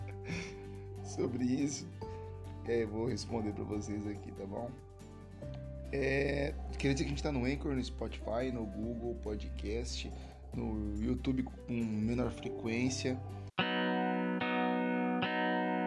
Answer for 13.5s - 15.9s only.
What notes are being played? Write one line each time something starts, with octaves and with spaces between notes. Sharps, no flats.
F#3 B3 D#4
F#3 B3 D#4
F#3 B3 D#4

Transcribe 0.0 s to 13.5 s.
sobre isso é, vou responder para vocês aqui, tá bom? É, queria dizer que a gente está no Anchor, no Spotify, no Google Podcast, no YouTube com menor frequência.